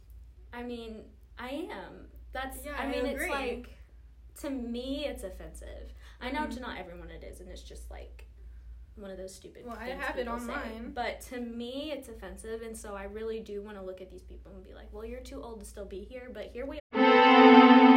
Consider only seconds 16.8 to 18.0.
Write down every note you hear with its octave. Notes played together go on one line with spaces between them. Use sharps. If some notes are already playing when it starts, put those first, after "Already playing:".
B3 C4 A4